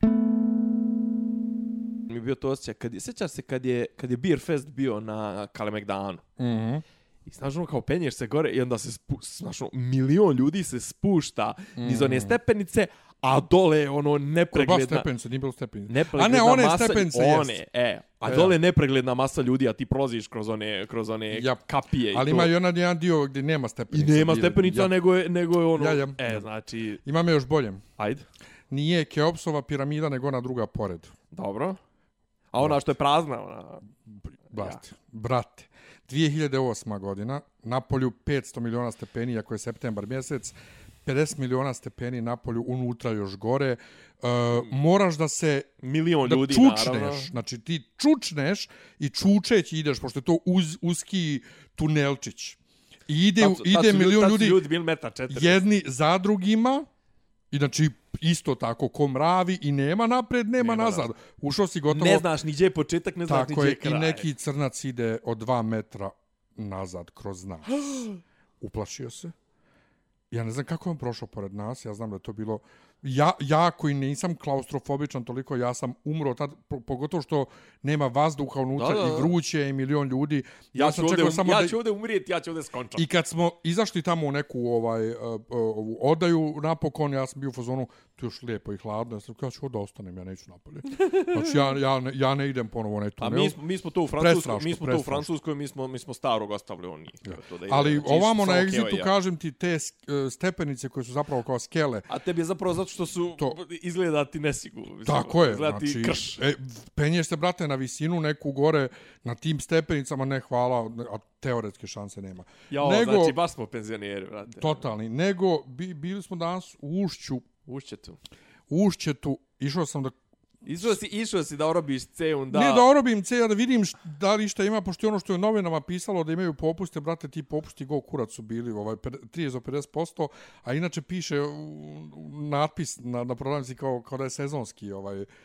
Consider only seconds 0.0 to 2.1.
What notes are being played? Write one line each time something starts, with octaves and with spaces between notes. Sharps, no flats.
A3 B3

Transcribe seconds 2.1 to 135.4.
mi je bio to osjećaj, kad je, sjećaš se kad je, kad je Beer Fest bio na Kalemegdanu. Mhm. I znaš ono kao penješ se gore i onda se spu, znaš ono, milion ljudi se spušta mm. niz one stepenice, a dole je ono Kod nepregledna... stepenice, nije bilo stepenice. Nepregledna A ne, one masa, stepenice one, jest. e, a E, dole je nepregledna masa ljudi, a ti prolaziš kroz one, kroz one Ja. kapije i Ali to. ima i onaj jedan dio gdje nema I stepenica. nema gdje- stepenica, ja. nego, je, nego je ono... Ja, ja. E, znači, Ima me još bolje. ajde, Nije Keopsova piramida, nego ona druga pored. dobro. A ona što je prazna, ona... Brate, brate. 2008. godina, na polju 500 miliona stepeni, ako je septembar mjesec, 50 miliona stepeni na polju, unutra još gore. Uh, moraš da se Milion da ljudi, čučneš, naravno. znači ti čučneš i čučeći ideš, pošto je to uz, uski tunelčić. I ide, Tad su- tad ide milion tad su ljudi, ljudi bili meta jedni za drugima, i znači isto tako ko mravi i nema napred, nema, Nema nazad. Ušao si gotovo... Ne znaš ni gdje je početak, ne znaš ni gdje je, je kraj. i neki crnac ide od dva metra nazad kroz nas. Uplašio se. Ja ne znam kako je on prošao pored nas, ja znam da to bilo ja, ja koji nisam klaustrofobičan toliko, ja sam umro tad, po- pogotovo što nema vazduha unutra Da, da, da. i vruće i milion ljudi. Ja, sam ću ovdje, čekao samo ja da... ću ovdje umrijeti, ja ću ovdje skončati. I kad smo izašli tamo u neku ovaj, uh, uh, ovu odaju napokon, ja sam bio u fazonu, tu još lijepo i hladno, ja sam rekao, ja ću ovdje ostanem, ja neću napolje. Znači, ja, ja, ne, ja ne idem ponovo na A tunel. mi smo, mi smo to u Francuskoj, mi smo to u. Francuskoj, mi smo, mi smo starog ostavili oni. To da ide. Ali Znači, ovamo na egzitu, i ja. kažem ti, te uh, stepenice koje su zapravo kao skele, A tebi je zapravo zato što su, To. izgleda ti nesigurno. Tako je, znači, krš. e, penješ se, brate, na visinu neku gore, na tim stepenicama, ne hvala, a teoretske šanse nema. Jao, nego, znači, baš smo penzioneri, brate. totalni, nego bi, bili smo danas u Ušću, Ušće tu. u Ušćetu, išao sam da Išao si, išao si da orobiš ceun, da... Ne da orobim C, ja da vidim št, da li šta ima, pošto je ono što je u novinama pisalo da imaju popuste, brate, ti popusti go kurac su bili, ovaj, per- 30 do 50%, a inače piše natpis na, na prodavnici kao, kao da je sezonski ovaj